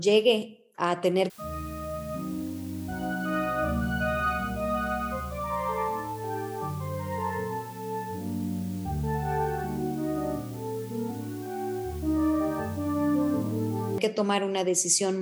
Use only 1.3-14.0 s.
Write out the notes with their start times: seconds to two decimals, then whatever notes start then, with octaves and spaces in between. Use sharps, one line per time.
1.38 D2 C3 D#3 A3 D#5 D#6
2.13 F#2 F#3 C4 D#4
2.88 C2 C3 F#3 C4 D#4 F#5 F#6
3.17 F#6
3.25 D#5 D#6
3.62 D2 C3 F#3 A#3 D5 D6
3.81 F#5 F#6
4.00 D#5 D#6
4.18 F#5 F#6
4.37 C2 A#2 G3 A#3 F#5 F#6
4.56 D#5 D#6
4.74 F#5 F#6
4.92 F#5 F#6
5.11 D2 C3 F#3 C5 C6
5.30 D5 D6
5.43 A#5
5.49 C5 C6
5.68 A4 A5
5.86 A2 A3 D#4 A4 A5
6.23 G4 G5
6.60 F#2 D3 F#3 D5 D6
6.80 C5 C6
6.98 A#4 A#5
7.17 A4 A5
7.36 A#2 F#3 C4
8.10 G2 F#3 A#3 D4
8.84 D2 D3 A3 G4 G5
9.03 A4 A5
9.14 F#5
9.22 G4 G5
9.32 G5
9.41 F#4 F#5
9.59 D2 D3 G3 A#3 D#4 F#4 F#5
9.78 F#4 F#5
9.97 D#4 D#5
10.15 D4 D5
10.35 A#2 G3 C4
10.53 A4
10.72 A4
10.90 A#3 A#4
11.08 A2 A3 D4 F#4 F#5
11.41 G5
11.46 F#4 F#5
11.83 D#2 D3 A3 F#4 F#5
12.02 D#4 D#5
12.16 D5
12.20 D#4 D#5
12.39 G4 G5
12.57 F#2 D#3 A3 A4 A5
12.76 D4 D5
12.95 D4 D5
13.13 C4 C5
13.33 A2 G3 A#3 D#4 A4
13.51 A4
13.70 G4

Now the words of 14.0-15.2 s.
que tomar una decisión